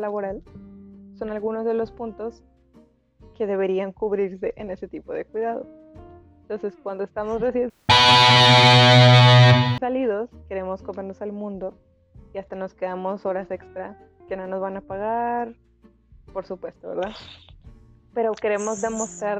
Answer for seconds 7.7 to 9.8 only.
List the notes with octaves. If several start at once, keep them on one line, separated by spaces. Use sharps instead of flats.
B2 B4